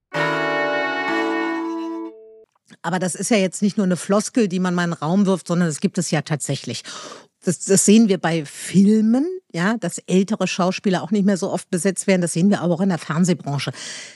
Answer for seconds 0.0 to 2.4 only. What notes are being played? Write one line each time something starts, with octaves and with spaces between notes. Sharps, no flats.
D3 D#3 C#4 E4 F#4 A#4 D5
A3 E4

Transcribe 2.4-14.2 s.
Aber das ist ja jetzt nicht nur eine Floskel, die man mal in den Raum wirft, sondern es gibt es ja tatsächlich. Das, das sehen wir bei Filmen, ja, dass ältere Schauspieler auch nicht mehr so oft besetzt werden. Das sehen wir aber auch in der Fernsehbranche